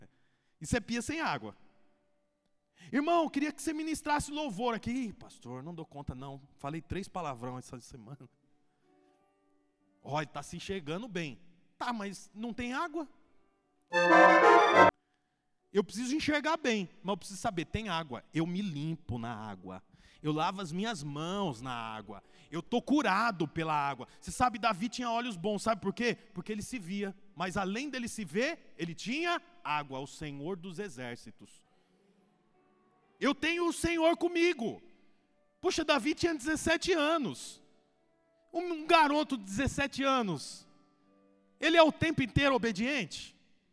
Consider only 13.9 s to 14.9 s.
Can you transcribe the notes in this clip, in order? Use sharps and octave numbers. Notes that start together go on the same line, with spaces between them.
F3 A5
F#3 A#3 E4 C5 D5
C5 F#5
F4 G#4 A#4
D6
G#2 F#3 A#3 D4 C5 E5